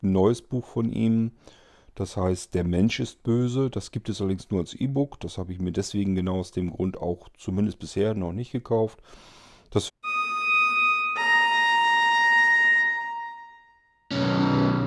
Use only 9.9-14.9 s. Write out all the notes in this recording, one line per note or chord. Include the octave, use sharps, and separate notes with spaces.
D#6
A#5
B1 C#4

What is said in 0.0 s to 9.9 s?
ein neues Buch von ihm. Das heißt, der Mensch ist böse. Das gibt es allerdings nur als E-Book. Das habe ich mir deswegen genau aus dem Grund auch zumindest bisher noch nicht gekauft. Das